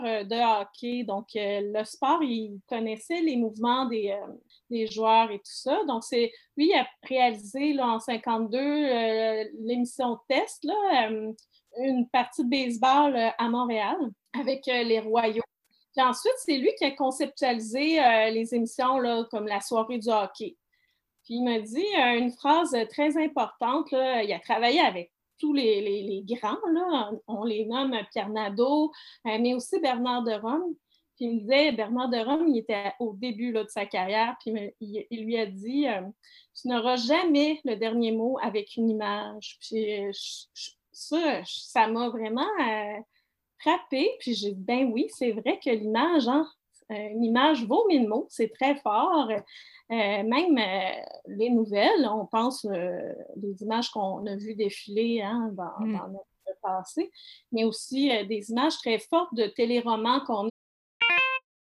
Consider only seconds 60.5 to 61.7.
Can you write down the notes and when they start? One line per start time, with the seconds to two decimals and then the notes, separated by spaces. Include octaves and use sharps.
61.02 A#4
61.10 F4
61.17 C5